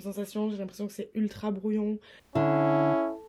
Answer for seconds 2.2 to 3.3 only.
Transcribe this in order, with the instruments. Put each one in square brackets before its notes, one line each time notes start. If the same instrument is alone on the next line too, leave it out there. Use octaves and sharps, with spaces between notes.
[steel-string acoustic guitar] D3 [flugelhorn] C#4 [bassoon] E4